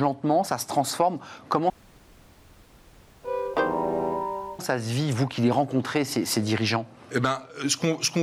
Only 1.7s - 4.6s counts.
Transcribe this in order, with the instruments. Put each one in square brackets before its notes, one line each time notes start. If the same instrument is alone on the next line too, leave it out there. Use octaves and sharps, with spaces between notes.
[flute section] G4 C5 [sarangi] B4
[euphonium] E2 [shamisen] D#3 G4 C5 [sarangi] G3 [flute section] D5 A#5 B5